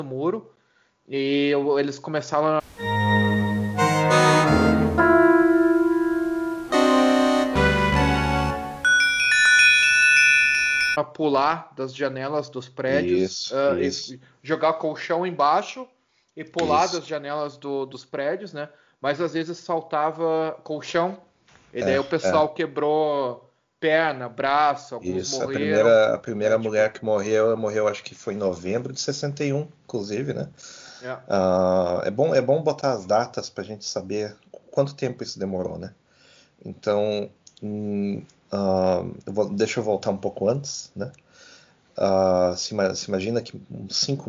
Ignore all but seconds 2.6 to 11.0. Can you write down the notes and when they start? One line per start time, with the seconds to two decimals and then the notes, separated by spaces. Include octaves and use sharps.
2.80 G#2 A#4 A#6
3.77 D#3 A#4 C5 F#5
4.10 F#3 B3 D#4 C#6
4.46 E2 A3 C4 F5
4.98 E4 F4
6.72 C4 D4 F#4 D#5
7.55 D2 G3 B4
7.93 D2 C#4 F#5 A5
8.85 F#6
9.00 D7
9.20 D#7
9.32 A6
9.45 F#6
9.59 D#7
9.83 E7
10.02 E7
10.17 D7
10.55 D#7
10.81 D7